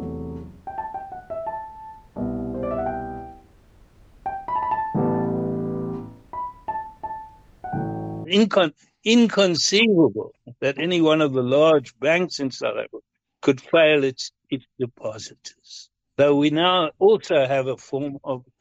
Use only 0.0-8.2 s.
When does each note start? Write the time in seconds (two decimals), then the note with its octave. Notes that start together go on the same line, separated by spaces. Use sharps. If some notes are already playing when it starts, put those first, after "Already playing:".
Already playing: E2 C3 F#3 A3
0.67 G5
0.78 A5
0.94 G5
1.12 F#5
1.30 E5
1.46 A5
2.16 C2 B2 G3 B3
2.54 C5
2.63 D5
2.71 E5
2.78 F#5
2.86 G5
4.26 G5
4.48 B5
4.55 A5
4.63 B5
4.71 A5
4.95 A1 A2 G3 B3
6.33 B5
6.68 A5
7.03 A5
7.64 F#5
7.72 A1 A2 F#3 G5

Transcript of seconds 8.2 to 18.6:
Incon- inconceivable that any one of the large banks in South Africa could fail its, its depositors though we now also have a form of